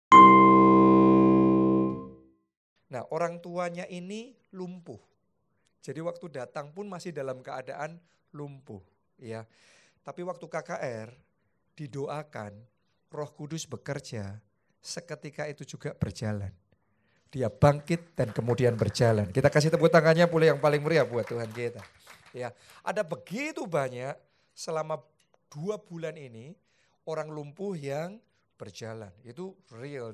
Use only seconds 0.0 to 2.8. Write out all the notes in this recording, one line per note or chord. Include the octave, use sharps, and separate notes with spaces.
C2 C6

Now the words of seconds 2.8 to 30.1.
Nah, orang tuanya ini lumpuh. Jadi waktu datang pun masih dalam keadaan lumpuh, ya. Tapi waktu KKR didoakan Roh Kudus bekerja, seketika itu juga berjalan. Dia bangkit dan kemudian berjalan. Kita kasih tepuk tangannya pula yang paling meriah buat Tuhan kita. Ya, ada begitu banyak selama dua bulan ini orang lumpuh yang berjalan. Itu real